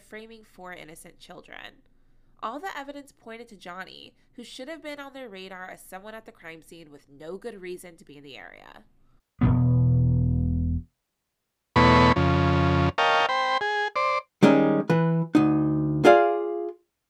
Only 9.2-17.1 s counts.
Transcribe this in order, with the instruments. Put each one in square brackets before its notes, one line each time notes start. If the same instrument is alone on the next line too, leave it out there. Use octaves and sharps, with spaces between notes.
[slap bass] E1 D#2 B2 B3
[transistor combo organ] E2 B2 A3 B3 C#5 B5
F2 C#3
A#4 C#5 D#5 F5 G5 A5
C5 G5 B5
G#4
C5 D5
[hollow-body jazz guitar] D#3 G3 G#3 C#4 D#4
E3 B4
D2 D#4
F4 G#4 D5 F5